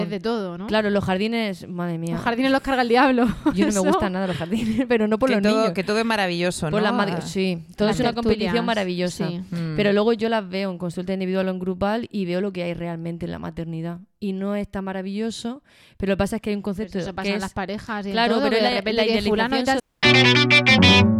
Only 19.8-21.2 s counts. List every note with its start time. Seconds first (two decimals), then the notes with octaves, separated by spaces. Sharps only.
20.05 B2 D4
20.15 C4
20.25 B3
20.36 D4
20.52 D4
20.68 A2 C4
20.78 F#2
20.83 B3
20.88 G2
20.99 A2